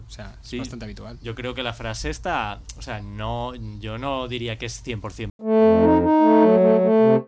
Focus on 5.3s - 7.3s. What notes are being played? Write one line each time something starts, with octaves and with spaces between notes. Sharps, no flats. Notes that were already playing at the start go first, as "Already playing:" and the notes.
A3
F2
D#4
D#4
A3
F#3
A3
A3
C3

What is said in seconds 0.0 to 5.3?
O sea, es Sí. bastante habitual. Yo creo que la frase está, o sea, no, yo no diría que es 100%